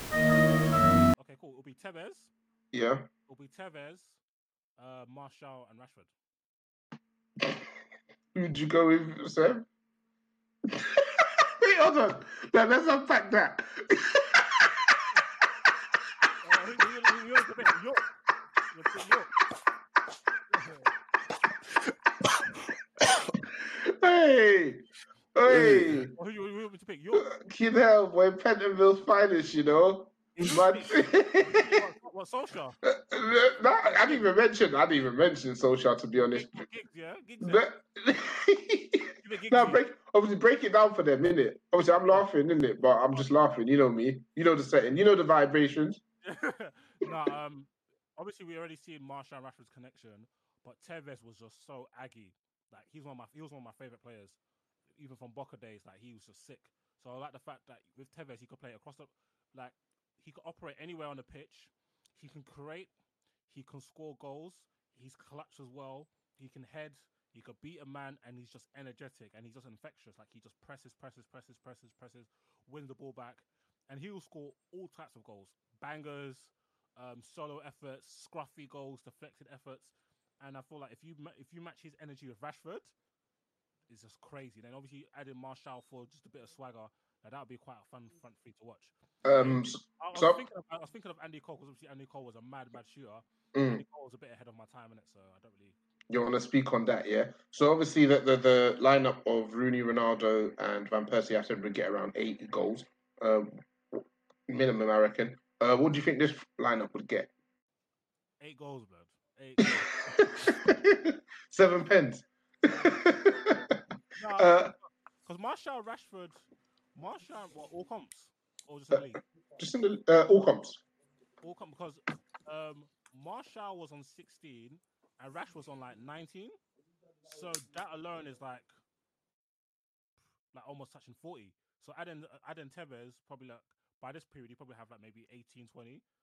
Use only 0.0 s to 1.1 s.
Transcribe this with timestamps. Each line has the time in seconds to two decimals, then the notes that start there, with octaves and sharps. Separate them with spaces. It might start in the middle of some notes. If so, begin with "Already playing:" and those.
0.12 D#3 A#3 E4 A#4 C#5 D#5
0.31 D#5
0.72 F#2 E3 B3 E5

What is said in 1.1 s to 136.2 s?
Okay, cool. It'll be Tevez. Yeah. It'll be Tevez, uh, Martial, and Rashford. Who'd you go with, Sam? Wait, hold on. Now, let's unpack that. Uh, who, who, who, who, who's the best? Yorke. Yorke. hey, hey. Who, you- who, you want me to pick? Yorke. Kid hell, boy, Pentonville's finest, you know. Man, What, what Solskjaer? no, I didn't even mention. I didn't even mention social, to be honest. Giggs, yeah? Yeah? But- now break obviously break it down for them, innit? Obviously, I'm laughing, innit? But I'm just laughing. You know me. You know the setting. You know the vibrations. no, um, obviously we already seen Martial and Rashford's connection, but Tevez was just so aggy. Like he's one of my he was one of my favorite players, even from Boca days. Like he was just sick. So I like the fact that with Tevez he could play across the, like he could operate anywhere on the pitch. He can create. He can score goals. He's clutch as well. He can head. He could beat a man, and he's just energetic and he's just infectious. Like he just presses, presses, presses, presses, presses, wins the ball back, and he will score all types of goals, bangers, um, solo efforts, scruffy goals, deflected efforts. And I feel like if you if you match his energy with Rashford, it's just crazy. Then obviously adding Martial for just a bit of swagger, that would be quite a fun front three to watch. Um, I, I was so- thinking of, I was thinking of Andy Cole because obviously Andy Cole was a mad, mad shooter. Mm. Andy Cole was a bit ahead of my time in it, so I don't really. You want to speak on that, yeah? So obviously, the, the the lineup of Rooney, Ronaldo, and Van Persie have to get around eight goals, um, minimum, I reckon. Uh, what do you think this lineup would get? Eight goals, blood. Eight. Seven pence. Because Uh, Martial, Rashford, Martial, what all comps or just in the league? Just in the uh, all comps. All comps, because um, Martial was on sixteen and Rash was on like nineteen, so that alone is like like almost touching forty. So adding adding Tevez probably like by this period you probably have like maybe 18, 20.